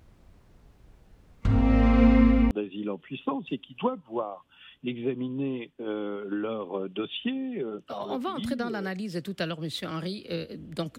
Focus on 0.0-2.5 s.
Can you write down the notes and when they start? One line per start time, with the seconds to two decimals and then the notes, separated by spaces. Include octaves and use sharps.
1.45 G#1 A#3 C4